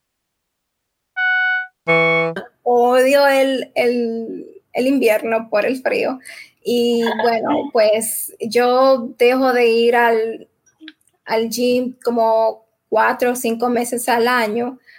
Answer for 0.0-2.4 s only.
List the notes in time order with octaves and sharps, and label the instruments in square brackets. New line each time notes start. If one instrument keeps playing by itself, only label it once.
[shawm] F#5
[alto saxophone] E3 [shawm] C#6